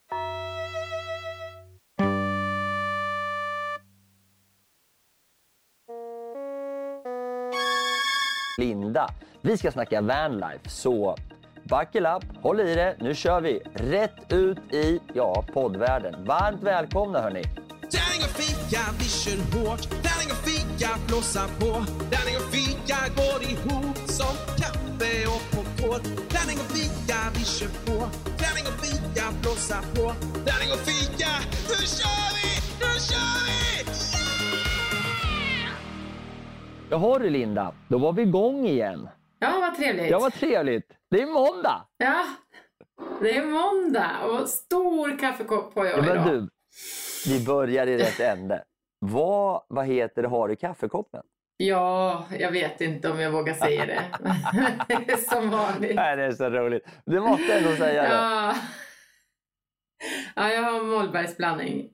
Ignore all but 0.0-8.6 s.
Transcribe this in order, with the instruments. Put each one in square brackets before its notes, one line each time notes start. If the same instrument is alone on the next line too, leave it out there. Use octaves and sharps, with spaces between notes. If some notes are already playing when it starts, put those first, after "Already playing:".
[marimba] F#2 [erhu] E5
[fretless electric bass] G2 G3 [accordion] D5
[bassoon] A#3
C#4
B3
[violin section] C#6 G#6 A6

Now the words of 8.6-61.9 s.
Linda. Vi ska snacka vanlife, så buckle up, håll i det, nu kör vi rätt ut i ja, poddvärlden. Varmt välkomna hörni! Tärning och fika, vi kör hårt. Tärning och fika, blåsa på. Tärning och fika går ihop som kaffe och popcorn. Tärning och fika, vi kör på. Tärning och fika, blåsa på. Tärning och fika, nu kör vi! Nu kör vi! Jaha du Linda, då var vi igång igen. Ja, vad trevligt. Ja, vad trevligt. Det är måndag! Ja, det är måndag och stor kaffekopp på jag Ja, men idag. du, vi börjar i rätt ände. Vad, vad heter det har du i kaffekoppen? Ja, jag vet inte om jag vågar säga det. det är som vanligt. Nej, det är så roligt. Du måste ändå säga det. Ja. ja, jag har Mollbergsblandning,